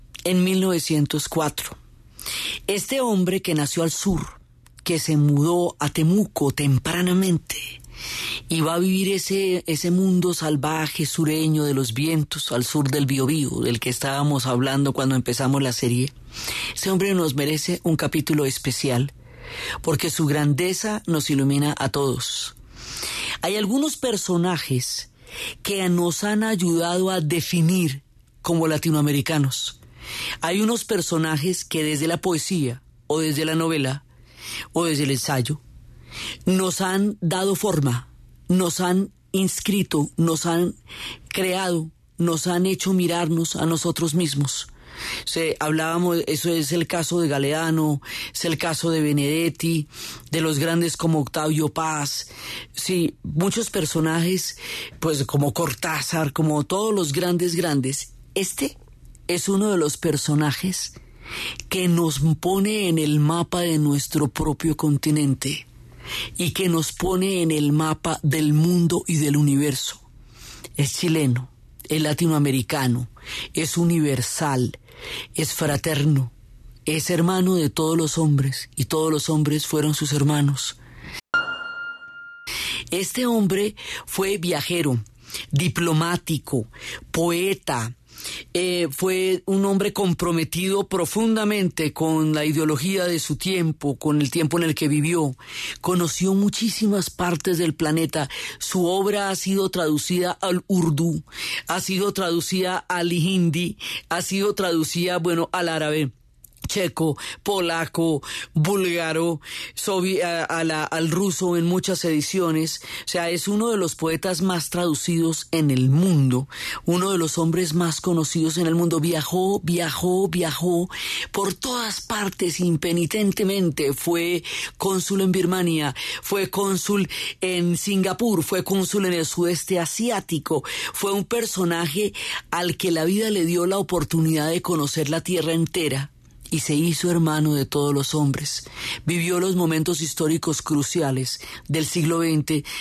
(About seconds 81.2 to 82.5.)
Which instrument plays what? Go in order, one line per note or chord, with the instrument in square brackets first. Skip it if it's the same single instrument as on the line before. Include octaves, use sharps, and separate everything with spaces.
[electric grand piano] F6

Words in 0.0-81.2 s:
en 1904. Este hombre que nació al sur, que se mudó a Temuco tempranamente y va a vivir ese, ese mundo salvaje sureño de los vientos al sur del Biobío, del que estábamos hablando cuando empezamos la serie. Ese hombre nos merece un capítulo especial porque su grandeza nos ilumina a todos. Hay algunos personajes que nos han ayudado a definir como latinoamericanos. Hay unos personajes que desde la poesía o desde la novela o desde el ensayo nos han dado forma, nos han inscrito, nos han creado, nos han hecho mirarnos a nosotros mismos. Se, hablábamos, eso es el caso de Galeano, es el caso de Benedetti, de los grandes como Octavio Paz, sí, muchos personajes, pues como Cortázar, como todos los grandes, grandes. Este es uno de los personajes que nos pone en el mapa de nuestro propio continente y que nos pone en el mapa del mundo y del universo. Es chileno, es latinoamericano, es universal, es fraterno, es hermano de todos los hombres y todos los hombres fueron sus hermanos.